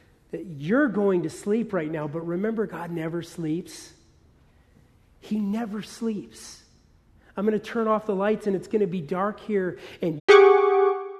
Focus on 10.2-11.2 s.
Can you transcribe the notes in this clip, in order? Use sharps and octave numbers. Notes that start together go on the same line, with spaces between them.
G4 G#4 F#5 C#6 D6